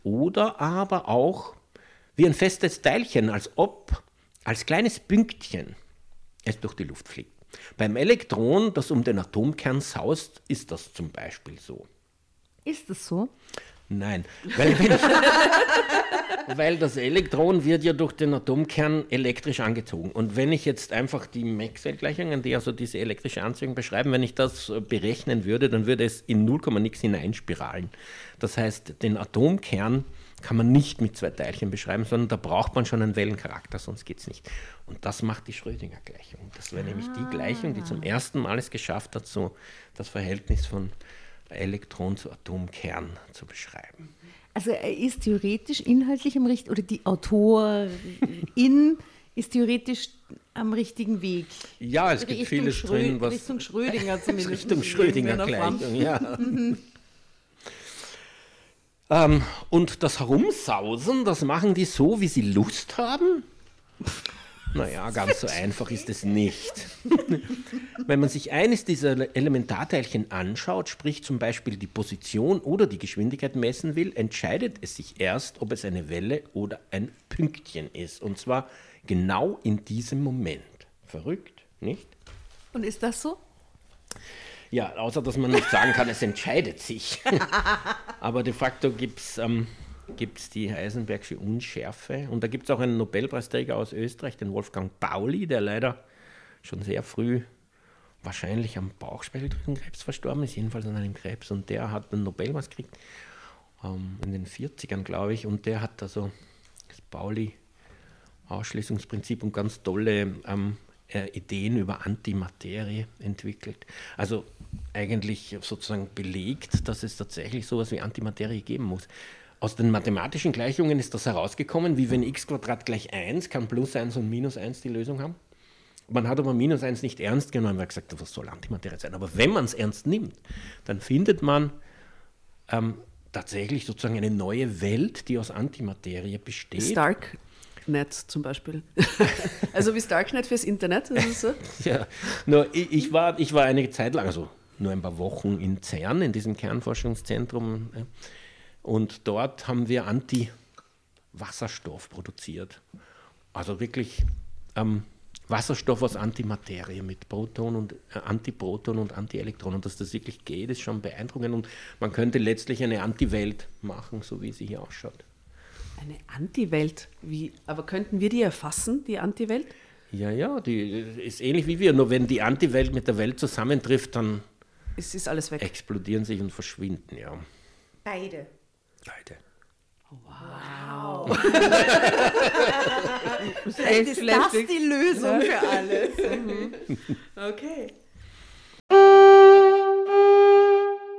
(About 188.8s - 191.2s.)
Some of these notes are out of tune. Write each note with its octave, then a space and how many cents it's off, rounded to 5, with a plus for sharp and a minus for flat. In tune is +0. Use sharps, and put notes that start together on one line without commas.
G4 +0
G4 +45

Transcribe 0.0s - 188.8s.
Oder aber auch wie ein festes Teilchen, als ob als kleines Pünktchen es durch die Luft fliegt. Beim Elektron, das um den Atomkern saust, ist das zum Beispiel so. Ist es so? Nein, weil, ich, weil, das Elektron wird ja durch den Atomkern elektrisch angezogen. Und wenn ich jetzt einfach die Maxwell-Gleichungen, die also diese elektrische Anziehung beschreiben, wenn ich das berechnen würde, dann würde es in 0, nix hineinspiralen. Das heißt, den Atomkern kann man nicht mit zwei Teilchen beschreiben, sondern da braucht man schon einen Wellencharakter, sonst geht es nicht. Und das macht die Schrödinger-Gleichung. Das wäre ah. nämlich die Gleichung, die zum ersten Mal es geschafft hat, so das Verhältnis von Elektron zu Atomkern zu beschreiben. Also er ist theoretisch inhaltlich am richtigen, oder die Autorin ist theoretisch am richtigen Weg. Ja, es gibt Richtung vieles Schrö drin, was... Richtung Schrödinger zumindest. Richtung Schrödinger-Gleichung, ja. Ähm, und das Herumsausen, das machen die so, wie sie Lust haben? Naja, ganz so einfach ist es nicht. Wenn man sich eines dieser Elementarteilchen anschaut, sprich zum Beispiel die Position oder die Geschwindigkeit messen will, entscheidet es sich erst, ob es eine Welle oder ein Pünktchen ist. Und zwar genau in diesem Moment. Verrückt, nicht? Und ist das so? Ja, außer dass man nicht sagen kann, es entscheidet sich. Aber de facto gibt es ähm, gibt es die Heisenbergsche Unschärfe. Und da gibt es auch einen Nobelpreisträger aus Österreich, den Wolfgang Pauli, der leider schon sehr früh wahrscheinlich am Bauchspeicheldrückenkrebs verstorben ist, jedenfalls an einem Krebs. Und der hat einen Nobelpreis gekriegt, ähm, in den 40ern, glaube ich. Und der hat also das Pauli-Ausschließungsprinzip und ganz tolle ähm, äh, Ideen über Antimaterie entwickelt. Also eigentlich sozusagen belegt, dass es tatsächlich sowas wie Antimaterie geben muss. Aus den mathematischen Gleichungen ist das herausgekommen, wie wenn x gleich 1, kann plus 1 und minus 1 die Lösung haben. Man hat aber minus 1 nicht ernst genommen, weil gesagt, was soll Antimaterie sein? Aber wenn man es ernst nimmt, dann findet man ähm, tatsächlich sozusagen eine neue Welt, die aus Antimaterie besteht. Starknet zum Beispiel. also wie Starknet fürs Internet, ist es so? ja, nur ich, ich, war, ich war eine Zeit lang, also nur ein paar Wochen in CERN, in diesem Kernforschungszentrum. Äh, und dort haben wir Anti-Wasserstoff produziert. Also wirklich ähm, Wasserstoff aus Antimaterie mit Proton und äh, Antiproton und Antielektron. Und dass das wirklich geht, ist schon beeindruckend. Und man könnte letztlich eine Anti-Welt machen, so wie sie hier ausschaut. Eine Anti-Welt? Wie? Aber könnten wir die erfassen, die Anti-Welt? Ja, ja, die ist ähnlich wie wir. Nur wenn die Anti-Welt mit der Welt zusammentrifft, dann es ist alles weg. explodieren sich und verschwinden, ja. Beide. Leute. Wow. vielleicht ist das die Lösung für alles. Okay.